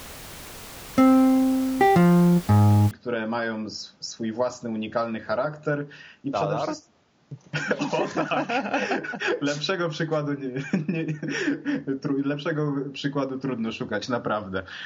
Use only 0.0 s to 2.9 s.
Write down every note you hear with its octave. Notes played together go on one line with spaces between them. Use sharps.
C4
G4
F3
G#2